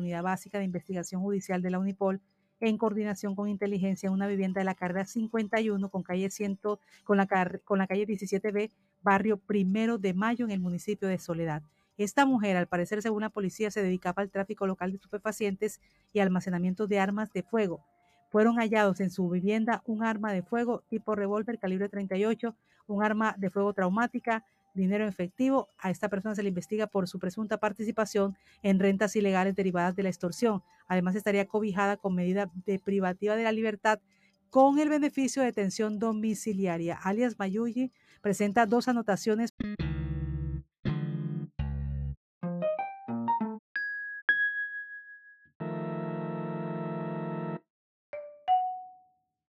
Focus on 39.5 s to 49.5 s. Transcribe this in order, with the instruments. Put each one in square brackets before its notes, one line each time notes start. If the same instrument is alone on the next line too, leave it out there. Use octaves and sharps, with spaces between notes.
[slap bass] G#3 B3
C#2 D#3 E3
D3 E3 F3 G#3
C#2
[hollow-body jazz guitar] F3
D#5
G5
A#2
A#5
A3
[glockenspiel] G#6
[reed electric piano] G#6
[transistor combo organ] D#3 F3 A3 A#4 E5
[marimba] D5
F#5